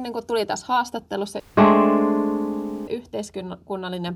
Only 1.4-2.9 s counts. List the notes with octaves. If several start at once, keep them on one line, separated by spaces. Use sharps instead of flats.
G#3 A3 C4 D4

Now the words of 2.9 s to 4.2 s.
yhteiskunnallinen